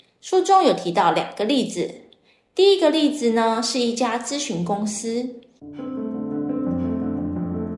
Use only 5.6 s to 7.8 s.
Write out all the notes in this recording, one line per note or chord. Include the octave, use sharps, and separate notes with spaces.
D3
C4
A3
D3
D3
C4
F2
A3
D3
F2
F2
A3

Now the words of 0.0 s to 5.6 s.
书中有提到两个例子，第一个例子呢是一家咨询公司，